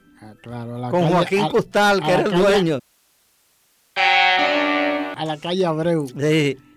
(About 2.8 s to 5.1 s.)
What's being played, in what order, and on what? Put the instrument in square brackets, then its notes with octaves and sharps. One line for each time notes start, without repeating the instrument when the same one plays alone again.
[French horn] F#3 [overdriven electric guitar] G5
[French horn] F#2 [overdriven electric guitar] D4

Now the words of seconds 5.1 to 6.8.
A la calle Abreu. Sí.